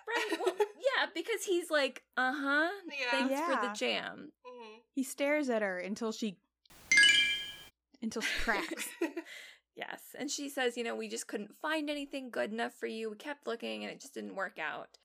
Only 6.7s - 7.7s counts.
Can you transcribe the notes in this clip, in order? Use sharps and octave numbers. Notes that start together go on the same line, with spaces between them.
C7
G#6
F#7
D7
G7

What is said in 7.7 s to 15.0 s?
until she cracks. Yes. And she says, you know, we just couldn't find anything good enough for you. We kept looking and it just didn't work out.